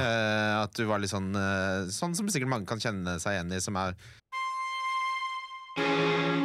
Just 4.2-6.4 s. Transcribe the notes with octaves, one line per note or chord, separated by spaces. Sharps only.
C6
E3 F3 C#4 G#4